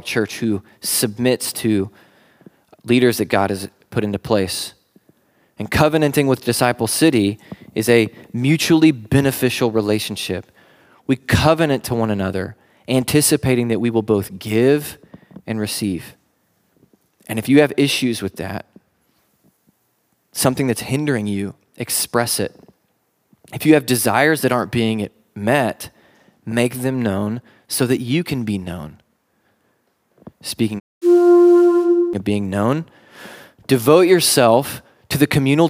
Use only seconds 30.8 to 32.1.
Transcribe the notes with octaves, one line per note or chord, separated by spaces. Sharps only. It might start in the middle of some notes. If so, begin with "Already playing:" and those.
F4